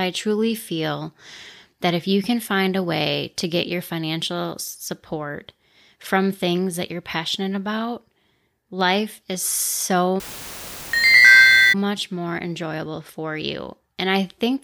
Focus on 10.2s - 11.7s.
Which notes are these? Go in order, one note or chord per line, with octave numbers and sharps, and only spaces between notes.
A#6
C7
B6
G6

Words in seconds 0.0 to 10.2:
I truly feel that if you can find a way to get your financial support from things that you're passionate about, life is so